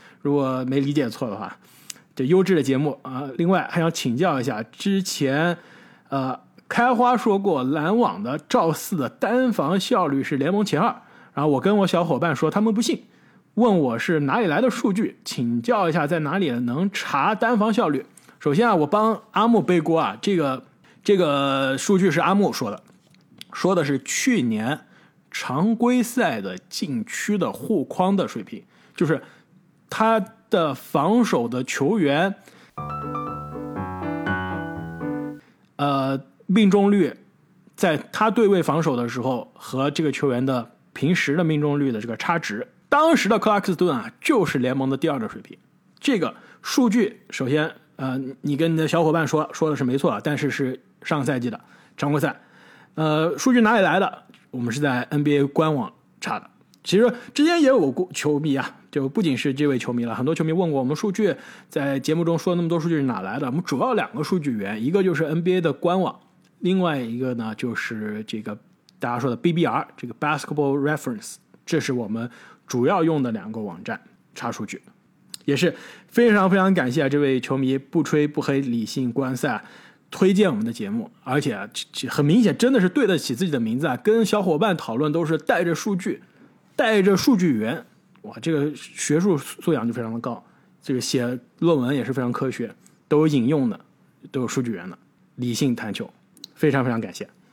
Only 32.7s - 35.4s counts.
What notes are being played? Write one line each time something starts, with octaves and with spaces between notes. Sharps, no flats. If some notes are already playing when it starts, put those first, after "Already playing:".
D2 D6
E6
D3 B3 E6
D6
D2 E6
D3 B3
F#2
E3 D4
F#2 F#6
E3 D4
E2
D3 B3 D4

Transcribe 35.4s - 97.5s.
呃，命中率在他对位防守的时候和这个球员的平时的命中率的这个差值，当时的克拉克斯顿啊就是联盟的第二的水平。这个数据首先，呃，你跟你的小伙伴说说的是没错啊，但是是上个赛季的常规赛，呃，数据哪里来的？我们是在 NBA 官网查的。其实之前也有过球迷啊，就不仅是这位球迷了，很多球迷问过我们数据，在节目中说那么多数据是哪来的？我们主要两个数据源，一个就是 NBA 的官网，另外一个呢就是这个 大家说的 BBR 这个 Basketball Reference，这是我们 主要用的两个网站查数据。也是非常非常感谢这位球迷不吹不黑理性观赛推荐我们的节目，而且啊很明显真的是对得起自己的名字啊，跟小伙伴讨论都是带着数据，带着数据源，哇，这个学术素养就非常的高，这个写论文也是非常科学，都有引用的，都有数据源的，理性谈球，非常非常感谢。